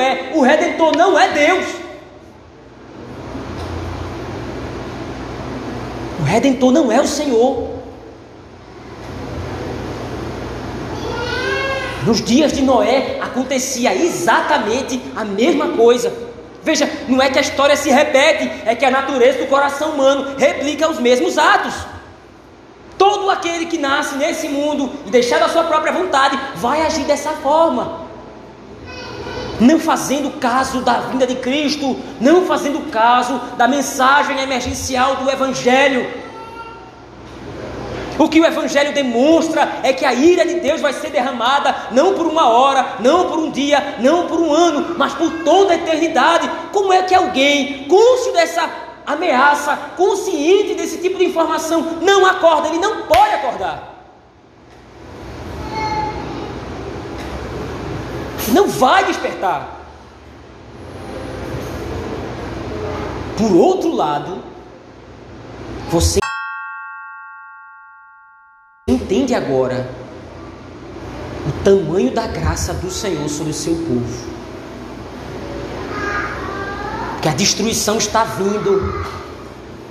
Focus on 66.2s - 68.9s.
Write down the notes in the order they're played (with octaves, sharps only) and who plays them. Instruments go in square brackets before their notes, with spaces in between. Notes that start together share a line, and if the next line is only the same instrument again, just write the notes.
[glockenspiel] A5 C#6 F6 G6 A#6 E7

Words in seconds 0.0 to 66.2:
é: o redentor não é Deus. Redentor não é o Senhor. Nos dias de Noé acontecia exatamente a mesma coisa. Veja, não é que a história se repete, é que a natureza do coração humano replica os mesmos atos. Todo aquele que nasce nesse mundo e deixar da sua própria vontade vai agir dessa forma. Não fazendo caso da vinda de Cristo, não fazendo caso da mensagem emergencial do Evangelho. O que o Evangelho demonstra é que a ira de Deus vai ser derramada não por uma hora, não por um dia, não por um ano, mas por toda a eternidade. Como é que alguém, consciente dessa ameaça, consciente desse tipo de informação, não acorda? Ele não pode acordar. Não vai despertar. Por outro lado, você